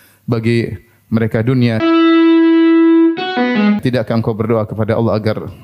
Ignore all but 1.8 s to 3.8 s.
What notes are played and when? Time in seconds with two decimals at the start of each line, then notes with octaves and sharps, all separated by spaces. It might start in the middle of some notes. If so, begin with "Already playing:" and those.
Already playing: E4
3.18 F#4
3.37 B3
3.55 G#3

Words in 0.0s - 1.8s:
bagi mereka dunia.